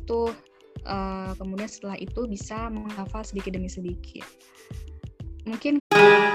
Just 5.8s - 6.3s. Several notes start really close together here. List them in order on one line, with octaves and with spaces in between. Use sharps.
G#4 G#3 G3